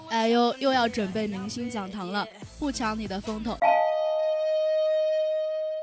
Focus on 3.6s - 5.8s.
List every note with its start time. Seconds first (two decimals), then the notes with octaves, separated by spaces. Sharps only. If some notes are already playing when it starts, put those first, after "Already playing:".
3.62 D#5 F5 G#5 A5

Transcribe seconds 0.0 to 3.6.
哎呦，又要准备明星讲堂了，不抢你的风头。